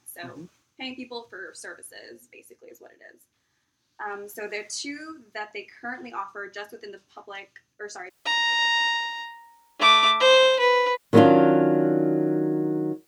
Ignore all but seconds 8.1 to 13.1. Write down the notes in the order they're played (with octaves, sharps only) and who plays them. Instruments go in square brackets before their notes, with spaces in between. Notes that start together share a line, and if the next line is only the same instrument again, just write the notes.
[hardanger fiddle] A#5
A3 D6
C5
B4
[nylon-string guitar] D#3 F#3 B3 C#4 D4 F4